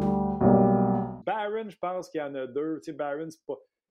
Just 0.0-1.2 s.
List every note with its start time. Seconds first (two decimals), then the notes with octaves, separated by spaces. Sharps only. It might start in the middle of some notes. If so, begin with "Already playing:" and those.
Already playing: D2 D3 G3
0.41 B1 B2 G3 A#3